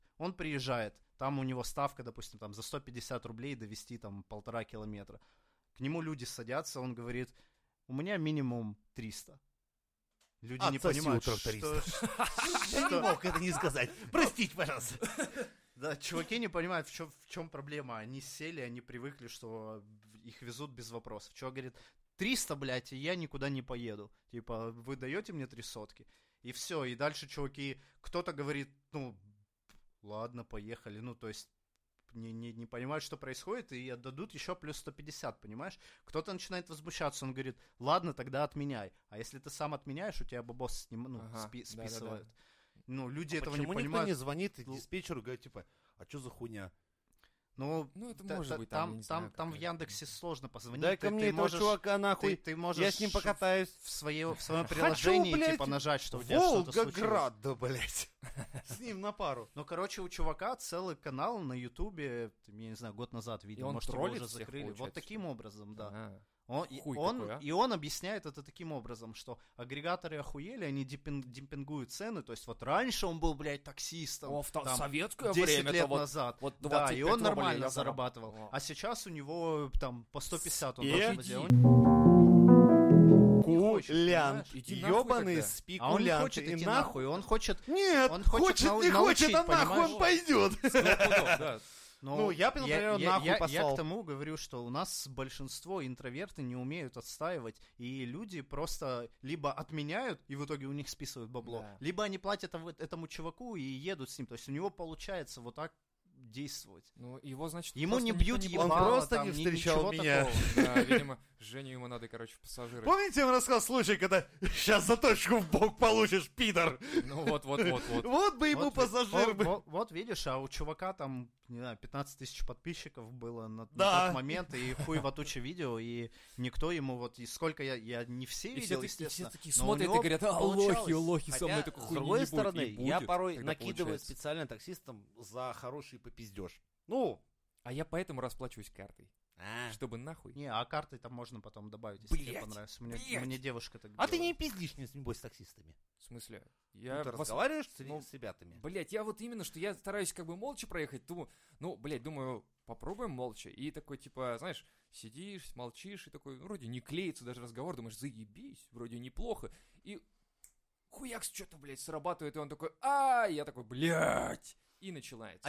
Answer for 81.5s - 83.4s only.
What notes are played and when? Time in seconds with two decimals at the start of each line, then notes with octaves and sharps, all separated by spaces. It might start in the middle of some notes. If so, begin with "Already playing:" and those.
Already playing: B2
81.64 D#2
81.85 D#2
82.06 A#2 F3
82.27 A#2
82.48 B3
82.69 E4
82.90 E1 E3
83.11 E1